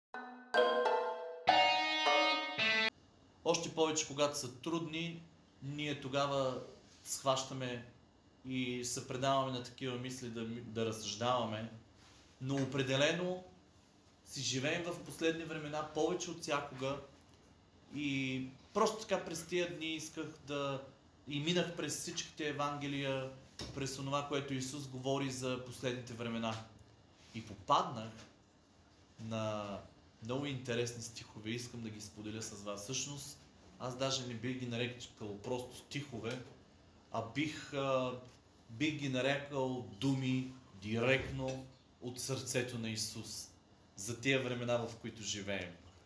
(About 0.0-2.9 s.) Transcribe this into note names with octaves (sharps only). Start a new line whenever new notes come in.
B3
A#3 C4 F4 B4 D#5 G6
A#4 E5 A5
D#4 D5 F#5 G#5
C#5 D5 F#5
A3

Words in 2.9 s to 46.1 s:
Още повече, когато са трудни, ние тогава схващаме и се предаваме на такива мисли да, да разсъждаваме. Но определено си живеем в последни времена повече от всякога и просто така през тия дни исках да и минах през всичките Евангелия, през това, което Исус говори за последните времена. И попаднах на много интересни стихове. Искам да ги споделя с вас. Всъщност, аз даже не бих ги нарекал просто стихове, а бих, а, бих ги нарекал думи директно от сърцето на Исус за тия времена, в които живеем.